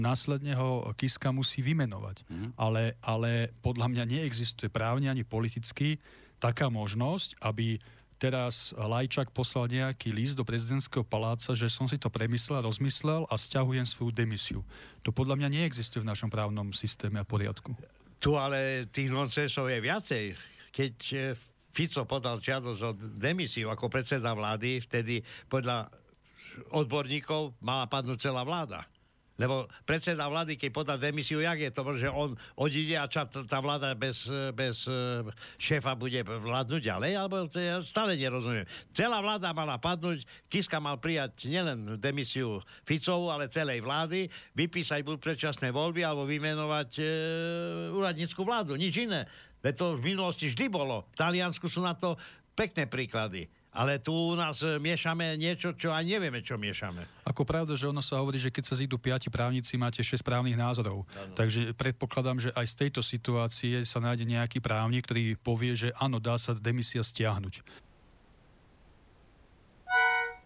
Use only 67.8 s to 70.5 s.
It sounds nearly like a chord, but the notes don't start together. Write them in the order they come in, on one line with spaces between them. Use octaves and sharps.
F#5 B5 A#4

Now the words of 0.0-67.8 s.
následne ho Kiska musí vymenovať. Mm. Ale, ale podľa mňa neexistuje právne ani politicky taká možnosť, aby teraz Lajčák poslal nejaký list do prezidentského paláca, že som si to premyslel, rozmyslel a stiahujem svoju demisiu. To podľa mňa neexistuje v našom právnom systéme a poriadku. Tu ale tých nonsensov je viacej. Keď eh, Fico podal žiadosť o demisiu ako predseda vlády, vtedy podľa odborníkov mala padnúť celá vláda. Lebo predseda vlády, keď podá demisiu, jak je to, že on odíde a ča, tá vláda bez, bez e, šéfa bude vládnuť ďalej, alebo to ja stále nerozumiem. Celá vláda mala padnúť, Kiska mal prijať nielen demisiu Ficovú, ale celej vlády, vypísať buď predčasné voľby, alebo vymenovať e, úradnícku vládu, nič iné. Veď to v minulosti vždy bolo. V Taliansku sú na to pekné príklady. Ale tu u nás e, miešame niečo, čo aj nevieme, čo miešame. Ako pravda, že ono sa hovorí, že keď sa zídu piati právnici, máte 6 právnych názorov. Ano. Takže predpokladám, že aj z tejto situácie sa nájde nejaký právnik, ktorý povie, že áno, dá sa demisia stiahnuť.